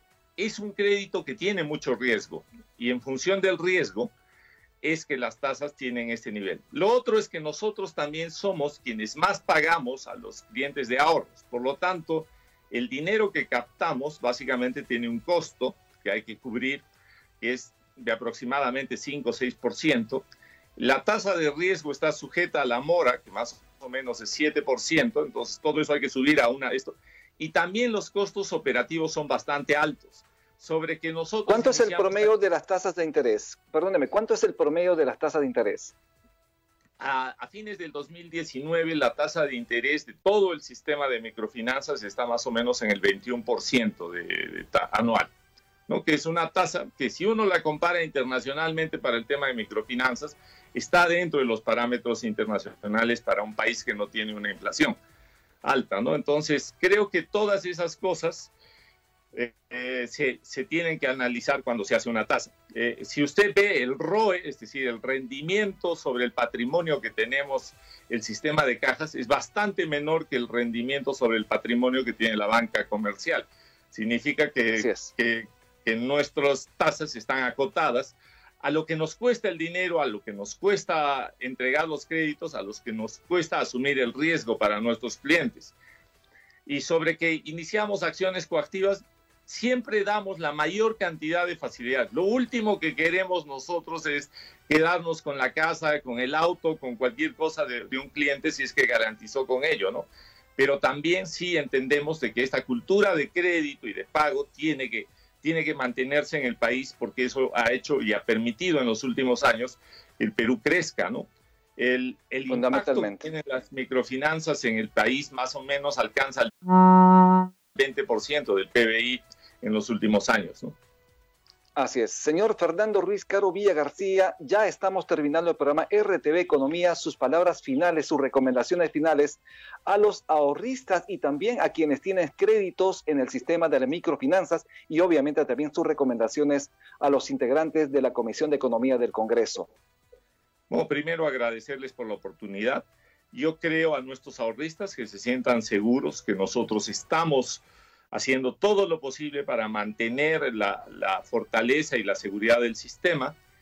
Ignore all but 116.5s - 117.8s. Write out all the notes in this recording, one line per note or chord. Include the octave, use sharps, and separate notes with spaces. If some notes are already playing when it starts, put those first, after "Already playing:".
F#3